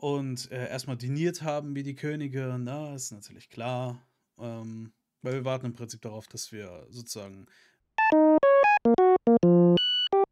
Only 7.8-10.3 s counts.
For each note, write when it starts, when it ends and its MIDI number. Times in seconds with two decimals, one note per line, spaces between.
7.98 8.10 81
8.12 8.38 63
8.43 8.63 73
8.64 8.77 80
8.85 8.94 58
8.98 9.16 66
9.27 9.37 58
9.43 9.76 53
9.77 10.07 90
10.13 10.24 67